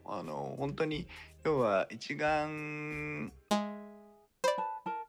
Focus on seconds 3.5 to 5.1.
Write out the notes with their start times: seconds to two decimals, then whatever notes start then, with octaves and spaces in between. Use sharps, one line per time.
3.51 G#3 G#4 E5
4.44 C5 D5 B5
4.58 B4 A5
4.86 A#4 A5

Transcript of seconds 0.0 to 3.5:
あの本当に要は一眼